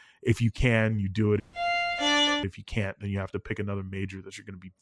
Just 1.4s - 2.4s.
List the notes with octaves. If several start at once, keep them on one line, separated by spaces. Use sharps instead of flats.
F5
D4 D5